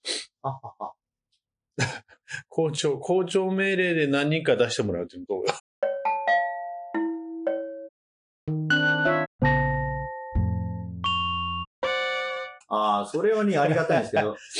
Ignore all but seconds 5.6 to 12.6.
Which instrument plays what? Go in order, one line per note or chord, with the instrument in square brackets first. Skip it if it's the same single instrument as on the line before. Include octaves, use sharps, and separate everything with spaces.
[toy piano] C#5
A5
F5
E4
C#5
[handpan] D#3
[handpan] C4 D4 [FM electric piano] F#6
[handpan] F4 C#5 E5
[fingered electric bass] A#1 C#3 B3 [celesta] C5 A5 A#6
[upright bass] F2 [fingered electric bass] A2
[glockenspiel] C#6 F7
[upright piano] C5 [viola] D5 F#5